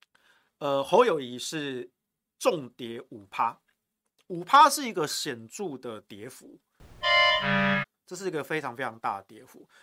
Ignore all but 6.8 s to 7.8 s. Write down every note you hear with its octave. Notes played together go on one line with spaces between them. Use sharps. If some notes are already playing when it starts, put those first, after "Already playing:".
D5 D#5 F5 B5 C6
C#3 G3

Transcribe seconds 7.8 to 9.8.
这是一个非常非常大的跌幅。